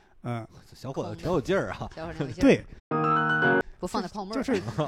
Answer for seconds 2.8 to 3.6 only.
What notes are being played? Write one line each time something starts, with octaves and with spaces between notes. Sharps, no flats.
D#3 A#3 D#6
E6
F#6
F#6
C#3 F#3 A#3 F#6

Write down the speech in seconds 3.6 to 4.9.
不放在泡沫儿就是